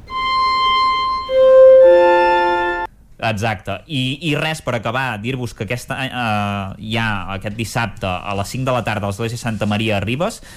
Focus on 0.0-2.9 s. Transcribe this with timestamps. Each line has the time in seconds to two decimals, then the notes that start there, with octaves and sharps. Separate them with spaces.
0.11 C6
1.28 C5
1.84 F4 A5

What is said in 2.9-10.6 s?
Exacte, I, i res per acabar, dir-vos que aquesta, eh, hi ha aquest dissabte a les 5 de la tarda a l'Església Santa Maria a Ribes